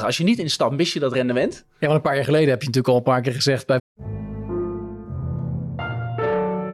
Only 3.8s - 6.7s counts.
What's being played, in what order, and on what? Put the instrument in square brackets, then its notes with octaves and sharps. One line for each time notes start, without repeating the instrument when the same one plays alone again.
[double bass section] G#1 A3
[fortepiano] F3
[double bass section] F1 E2 G2
[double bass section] A#2 [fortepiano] F5 F6
[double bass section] D#3 F#3 [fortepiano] A4 D5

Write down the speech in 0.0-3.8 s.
Als je niet instapt, mis je dat rendement. Ja, want een paar jaar geleden heb je natuurlijk al een paar keer gezegd bij